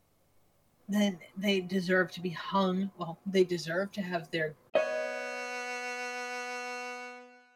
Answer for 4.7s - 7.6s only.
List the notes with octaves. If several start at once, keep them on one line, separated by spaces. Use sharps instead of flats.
B3 C#5 D#5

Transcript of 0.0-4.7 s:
then they deserve to be hung. Well, they deserve to have their